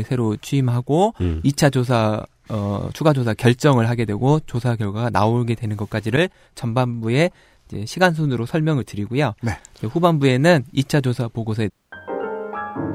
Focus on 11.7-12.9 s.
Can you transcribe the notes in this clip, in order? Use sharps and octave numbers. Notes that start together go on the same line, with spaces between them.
G6
C#4 D4 G4 G#4 A#4 C5
G#3 A4 C5 F6
G#5 D6 E6 F6 G#6
F#2 A2 D3 D#3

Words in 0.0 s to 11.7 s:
새로 취임하고 음. 2차 조사 어 추가 조사 결정을 하게 되고 조사 결과가 나오게 되는 것까지를 전반부에 이제 시간 순으로 설명을 드리고요. 네. 이제 후반부에는 2차 조사 보고서의